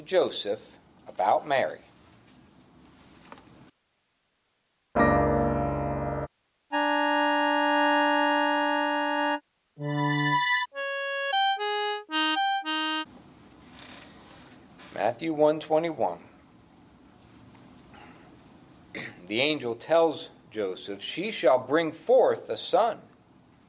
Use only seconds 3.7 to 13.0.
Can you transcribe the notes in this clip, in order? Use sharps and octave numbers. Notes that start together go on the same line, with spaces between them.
F#1 C#2 A#3 D4 D6 A#6
D4 G#5 A#5
D3 B5 A6 B6
C#5
G5
G#4
D#4
G5
D#4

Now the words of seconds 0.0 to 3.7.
Joseph about Mary.